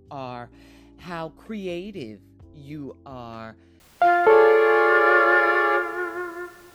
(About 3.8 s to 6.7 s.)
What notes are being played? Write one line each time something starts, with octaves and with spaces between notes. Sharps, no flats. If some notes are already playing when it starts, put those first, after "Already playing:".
F4 F5
G#4 A4 C#5 D5